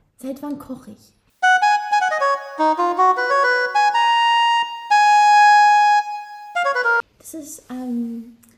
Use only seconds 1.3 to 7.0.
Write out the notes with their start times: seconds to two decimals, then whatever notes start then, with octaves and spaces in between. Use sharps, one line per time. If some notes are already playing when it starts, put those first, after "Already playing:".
1.43 F#5
1.62 G#5
1.92 G#5
2.01 F#5
2.11 D#5
2.21 C#5
2.59 D#4
2.78 F4
2.98 F#4
3.17 B4
3.30 C#5
3.43 B4
3.75 G#5
3.94 A#5
4.91 G#5
6.56 F5
6.65 C#5
6.75 B4
6.84 A#4